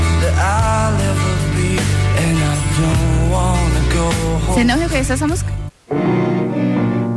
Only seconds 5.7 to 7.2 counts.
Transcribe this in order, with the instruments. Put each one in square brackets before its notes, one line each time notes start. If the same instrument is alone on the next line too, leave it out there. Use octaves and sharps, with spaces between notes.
[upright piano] D3 [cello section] D#3 F#3 A#3 F4
[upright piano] B2
[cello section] B2 F#3 D4
[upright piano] A#2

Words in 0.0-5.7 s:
that I'll ever be. And I don't wanna go Você home. não reconheceu essa música?